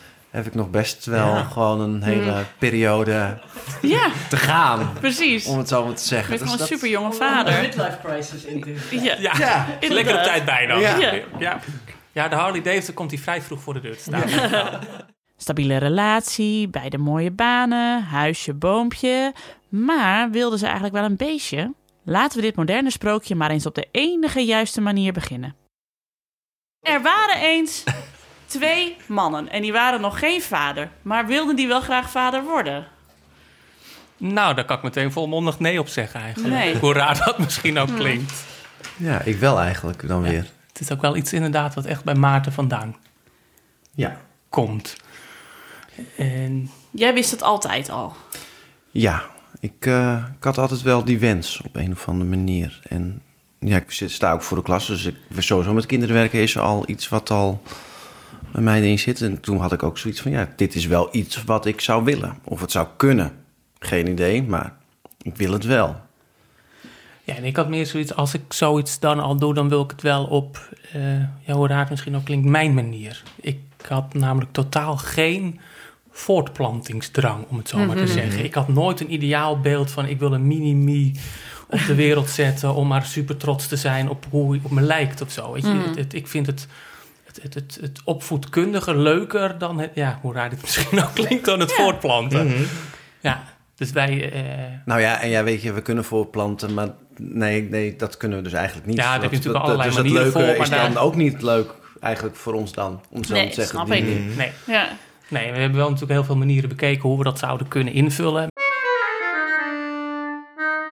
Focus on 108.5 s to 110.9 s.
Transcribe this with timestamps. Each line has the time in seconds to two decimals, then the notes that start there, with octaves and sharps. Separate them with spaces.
108.58 C#5
108.71 C5
108.84 B4
108.96 A#4
109.02 G#4
109.08 A4
109.21 F4
109.33 D#4
109.46 D#4
109.58 D4
110.58 D#4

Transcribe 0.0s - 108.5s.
heb ik nog best wel Ja. gewoon een hele Mm. periode Ja, te gaan. precies. Om het zo maar te Je zeggen. bent Dus gewoon een dat- super jonge Een vader. midlife crisis in. Ja. Ja, Ja, lekker op tijd bijna. Ja. Ja. Ja. ja, de Harley Davidson komt hij vrij vroeg voor de deur te staan. Stabiele relatie, beide mooie banen, huisje, boompje. Maar wilden ze eigenlijk wel een beestje? Laten we dit moderne sprookje maar eens op de enige juiste manier beginnen. Er waren eens twee mannen en die waren nog geen vader, maar wilden die wel graag vader worden. Nou, daar kan ik meteen volmondig nee op zeggen eigenlijk. Nee. Hoe raar dat misschien ook klinkt. ja, ik wel eigenlijk dan weer. Het is ook wel iets inderdaad wat echt bij Maarten vandaan Ja. komt. En Jij wist het altijd al. Ja, ik, eh, ik had altijd wel die wens op een of andere manier. En ja, ik zit, sta ook voor de klas, dus ik, sowieso met kinderen werken is al iets wat al bij mij erin zit. En toen had ik ook zoiets van, ja, dit is wel iets wat ik zou willen. Of het zou kunnen. Geen idee, maar ik wil het wel. Ja, en ik had meer zoiets, als ik zoiets dan al doe, dan wil ik het wel op, eh, ja, hoe raar het misschien ook klinkt, mijn manier. Ik had namelijk totaal geen voortplantingsdrang, om het zo maar te zeggen. Ik had nooit een ideaal beeld van, ik wil een mini-me op de wereld zetten om maar super trots te zijn op hoe hij op me lijkt of zo. Weet je? Het- het- ik vind het, het, het, het, het opvoedkundige leuker dan het, ja, hoe raar dit misschien ook klinkt, dan het voortplanten. Ja, dus wij... eh, Nou ja, en ja, weet je, we kunnen voortplanten, maar nee, nee dat kunnen we dus eigenlijk niet. Ja, daar heb je Dat- natuurlijk dat- allerlei dus het manieren leuke voor, is maar dan daar- ook niet leuk eigenlijk voor ons dan, om zo Nee, te zeggen. snap Die- ik. nee, Ja. Nee, we hebben wel natuurlijk heel veel manieren bekeken hoe we dat zouden kunnen invullen.